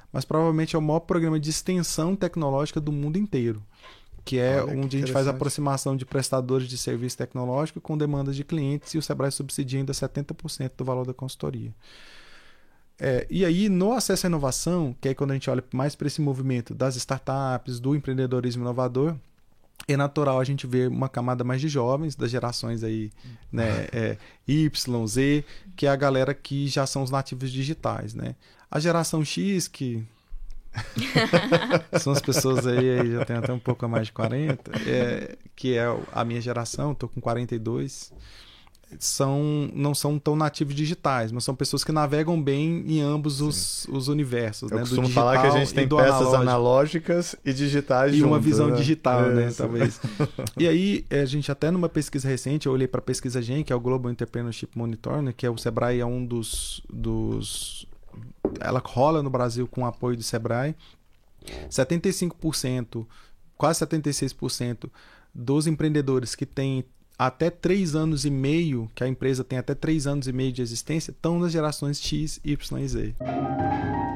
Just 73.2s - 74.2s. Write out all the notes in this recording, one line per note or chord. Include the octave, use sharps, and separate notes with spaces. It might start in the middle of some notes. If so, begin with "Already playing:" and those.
Already playing: F1 D#5
F5
C#3
G5
A#1 G5
G#5
A#1 G#5
A#5